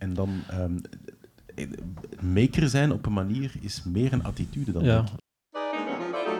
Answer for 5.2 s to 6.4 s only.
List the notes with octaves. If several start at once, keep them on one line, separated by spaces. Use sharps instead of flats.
D#4 G#4 B4 D5
G#3 A#3 D4 D#4
C3 E3 F#3 A3 B3 C#4
F3 F4
E4 F4 A4 C5 D5
F#3 A3 D#4 G4 A4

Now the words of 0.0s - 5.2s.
en dan ehm, maker zijn op een manier is meer een attitude dan Ja. denk